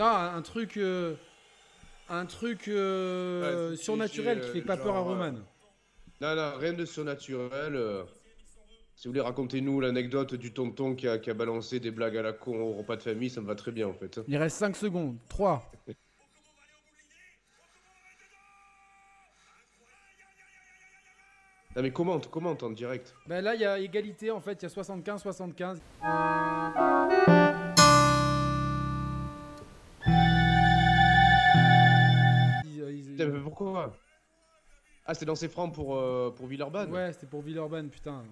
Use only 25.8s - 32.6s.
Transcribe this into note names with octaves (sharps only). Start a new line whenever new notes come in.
E3 D#4 G#5
C#4 D#4 F4 E5 F#5
F#4 G4
F3 D4
C2 E3 D4 G#5 C6
B1 E3 F#5 G5 A6
B2 E3